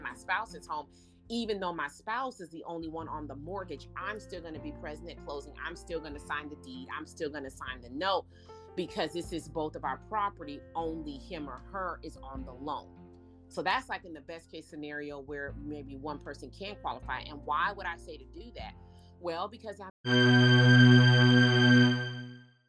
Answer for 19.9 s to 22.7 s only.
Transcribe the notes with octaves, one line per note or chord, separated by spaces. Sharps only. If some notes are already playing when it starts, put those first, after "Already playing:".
B2 G6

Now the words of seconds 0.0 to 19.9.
my spouse's home even though my spouse is the only one on the mortgage i'm still going to be present at closing. I'm still going to sign the deed. I'm still going to sign the note because this is both of our property. Only him or her is on the loan. So that's like in the best case scenario where maybe one person can qualify. And why would i say to do that? Well because now